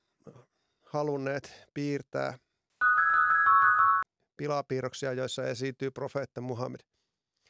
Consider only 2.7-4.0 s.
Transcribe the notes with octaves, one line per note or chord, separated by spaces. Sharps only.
D#6 F#6
E6 G#6
E6
D#6 F#6
E6 G#6
C#6 E6
D#6 F#6
C#6 E6